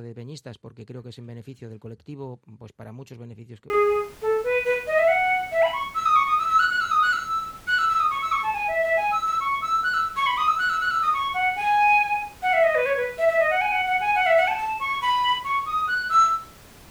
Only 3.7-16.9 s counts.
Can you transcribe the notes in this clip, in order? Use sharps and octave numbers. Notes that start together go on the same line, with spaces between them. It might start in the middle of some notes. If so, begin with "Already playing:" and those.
Already playing: G#4
A4
B4
B4
D#5
E5
F#5
E5
B5
C#6
E6
D#6
C#6
D#6
E6
E6
F#6
F#6
E6
D#6
F#6
E6
F#6
E6
E6
D#6
C#6
E6
C#6
A5
G#5
E5
E5
G#5
E6
E6
C#6
E6
F#6
E6
C#6
B5
D#6
E6
F#6
E6
F#6
E6
D#6
C#6
F#5
G#5
F#5
E5
D#5
B4
C#5
B4
E5
E5
D#5
F#5
G#5
F#5
F#5
G#5
F#5
E5
F#5
A5
A5
C#6
B5
C#6
D#6
F#6
E6